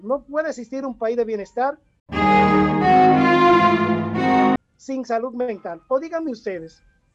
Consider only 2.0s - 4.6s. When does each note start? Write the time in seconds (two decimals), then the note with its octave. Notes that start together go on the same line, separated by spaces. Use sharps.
2.13 D#2 D#3 G3 A#3 D#4 G#4
2.81 D#3 G#3 C4 F#4
3.14 F4
3.47 G#2 E3 A3
4.14 D#3 G#3 C4 D#4 F#4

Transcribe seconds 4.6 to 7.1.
sin salud mental. O díganme ustedes,